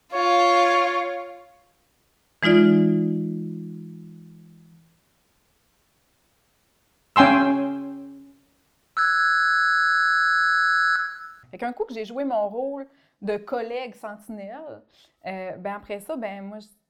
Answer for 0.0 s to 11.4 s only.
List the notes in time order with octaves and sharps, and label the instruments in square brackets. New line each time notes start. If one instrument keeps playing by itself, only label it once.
[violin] F4 [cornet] C#5
[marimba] E3 G#3 D#4 F4 D5
[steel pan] C#4 G5 G#5 C6 E6
[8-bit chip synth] E6 F#6 G#6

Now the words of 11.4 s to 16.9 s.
Fait qu'un coup que j'ai joué mon rôle de collègue sentinelle, euh, ben après ça, ben moi, je,